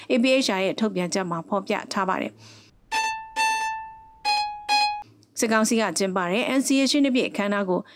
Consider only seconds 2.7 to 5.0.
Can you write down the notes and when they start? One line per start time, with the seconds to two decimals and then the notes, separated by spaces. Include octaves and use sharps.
2.92 A5
3.36 A5
4.25 G#5
4.69 G#5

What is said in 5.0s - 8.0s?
စစ်ကောင်စီကကျင်းပတဲ့ NCA ရှင်းပြအခမ်းအနားကို